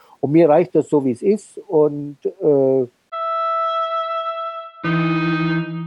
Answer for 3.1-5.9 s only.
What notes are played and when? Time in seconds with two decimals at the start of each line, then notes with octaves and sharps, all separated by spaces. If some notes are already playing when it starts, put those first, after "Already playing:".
3.13 E5
4.84 E3 D#4